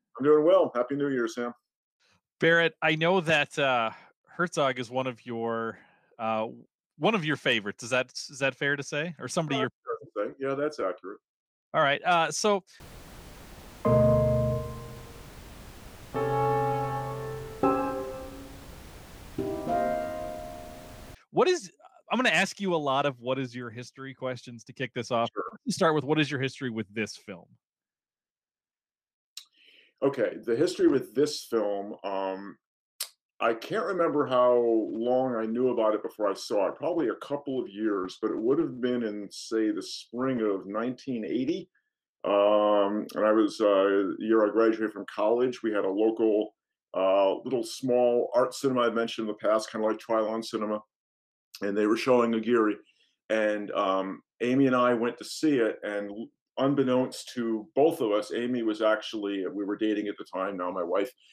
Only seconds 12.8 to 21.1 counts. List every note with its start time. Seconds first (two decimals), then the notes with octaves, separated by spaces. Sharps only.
13.85 D2 B2 A3 A#4 D#5 C6
16.14 C3 C#4 A4
17.63 C#4 G4 C5 G#5 E6
19.38 C4 D#4 E4 G4
19.67 A#3 C5 D#5 F5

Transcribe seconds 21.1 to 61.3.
what is I'm going to ask you a lot of what is your history questions to kick this off. Sure. Start with what is your history with this film? Okay, the history with this film, um, I can't remember how long I knew about it before I saw it. Probably a couple of years, but it would have been in, say, the spring of 1980. Um, and I was uh, the year I graduated from college. We had a local, uh, little small art cinema I mentioned in the past, kind of like Trylon Cinema and they were showing Aguirre. And um, Amy and I went to see it, and unbeknownst to both of us, Amy was actually, we were dating at the time, now my wife,